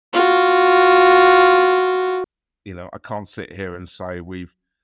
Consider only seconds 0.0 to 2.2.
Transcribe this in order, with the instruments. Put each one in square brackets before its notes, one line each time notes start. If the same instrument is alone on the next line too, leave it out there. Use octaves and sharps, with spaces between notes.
[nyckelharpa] F4 F#4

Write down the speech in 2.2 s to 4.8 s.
you know, I can't sit here and say we've